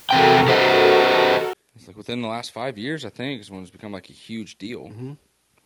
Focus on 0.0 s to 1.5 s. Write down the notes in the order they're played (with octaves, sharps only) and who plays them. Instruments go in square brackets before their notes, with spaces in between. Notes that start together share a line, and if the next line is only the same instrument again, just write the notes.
[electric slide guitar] E2 C3 G5 [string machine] F#4 A4 A#4
[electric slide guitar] G4 C5 D#5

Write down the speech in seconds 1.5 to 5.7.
It's like within the last five years, I think, is when it's become like a huge deal. Mm-hmm.